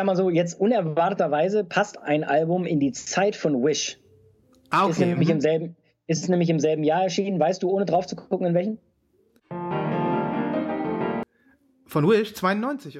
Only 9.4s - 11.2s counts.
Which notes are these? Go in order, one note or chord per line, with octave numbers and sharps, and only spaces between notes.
F3
D#3 G3
A#3
F3 A3
C4
G3 A#3
A#3 D4
C4 D#4
D#4 G4
F3 A3
G3 A#3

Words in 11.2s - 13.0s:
Von Wish? 92,